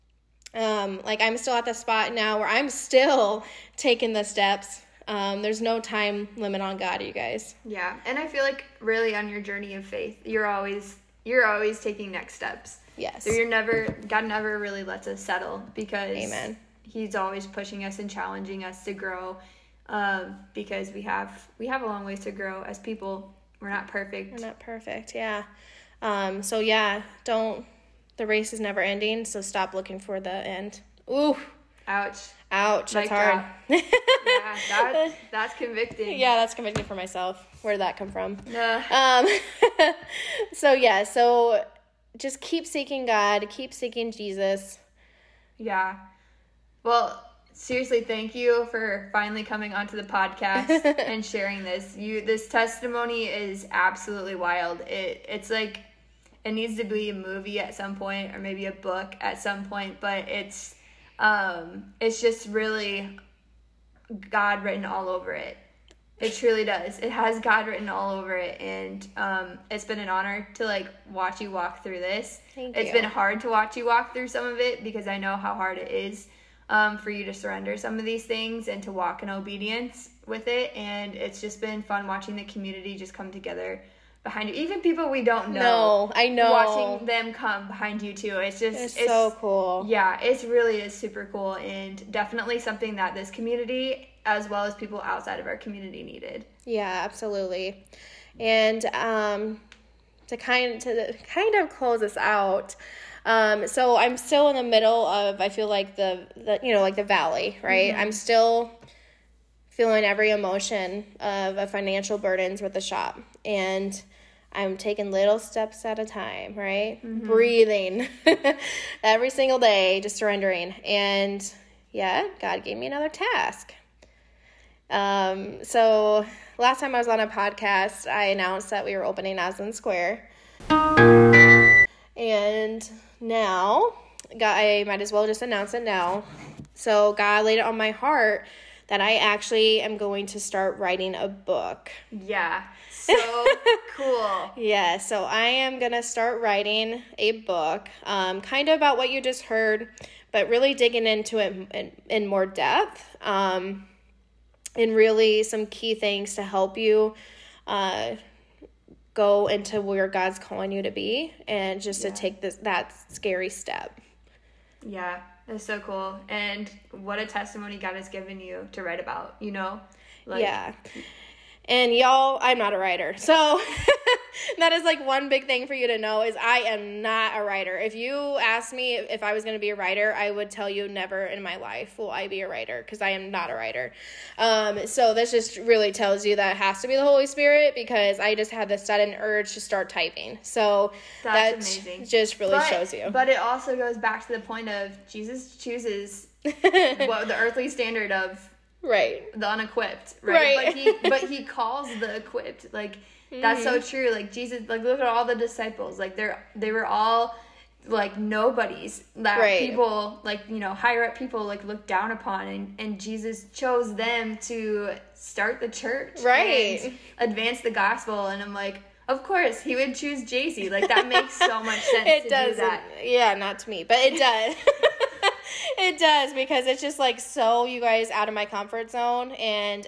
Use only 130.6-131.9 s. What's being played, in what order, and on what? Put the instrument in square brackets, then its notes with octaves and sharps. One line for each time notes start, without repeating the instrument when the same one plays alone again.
[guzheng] D#4
[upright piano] A#2 [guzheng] G4 G#5
[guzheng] B4 D5 [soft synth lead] B6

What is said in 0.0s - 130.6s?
Um, like I'm still at the spot now where I'm still taking the steps. Um, there's no time limit on God, you guys. Yeah. And I feel like really on your journey of faith, you're always you're always taking next steps. Yes. So you're never God never really lets us settle because Amen. He's always pushing us and challenging us to grow. Um, because we have we have a long ways to grow as people. We're not perfect. We're not perfect, yeah. Um, so yeah, don't the race is never ending, so stop looking for the end. Ooh, Ouch. ouch, that's hard. Yeah, that, that's convicting. yeah, that's convicting for myself. Where did that come from? Um, so yeah, so just keep seeking God, keep seeking Jesus. yeah. Well, seriously, thank you for finally coming onto the podcast and sharing this. You this testimony is absolutely wild. It it's like it needs to be a movie at some point or maybe a book at some point, but it's um it's just really God written all over it. It truly does. It has God written all over it, and um, it's been an honor to like watch you walk through this. Thank It's you. been hard to watch you walk through some of it because I know how hard it is um, for you to surrender some of these things and to walk in obedience with it. And it's just been fun watching the community just come together behind you. Even people we don't know. No, I know. Watching them come behind you too. It's just It's, so cool. yeah, it's really is super cool and definitely something that this community, as well as people outside of our community, needed. Yeah, absolutely. And um, to kind to kind of close us out, um, so I'm still in the middle of I feel like the, the you know like the valley, right? I'm still feeling every emotion of, of financial burdens with the shop, and I'm taking little steps at a time, right? Breathing every single day, just surrendering. And yeah, God gave me another task. Um, so last time I was on a podcast, I announced that we were opening Aslan Square.